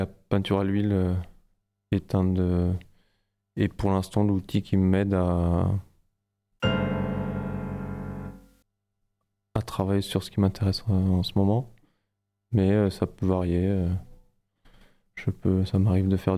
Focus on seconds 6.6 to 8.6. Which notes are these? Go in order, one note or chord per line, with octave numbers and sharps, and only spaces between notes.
F#1 G2 A3 C5 F6 F7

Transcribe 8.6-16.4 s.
à travailler sur ce qui m'intéresse en ce moment mais euh, ça peut varier. Euh. Je peux, ça m'arrive de faire